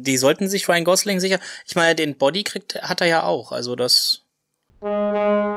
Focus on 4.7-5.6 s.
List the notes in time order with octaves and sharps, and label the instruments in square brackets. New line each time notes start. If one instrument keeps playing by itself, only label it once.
[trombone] G#3
G#3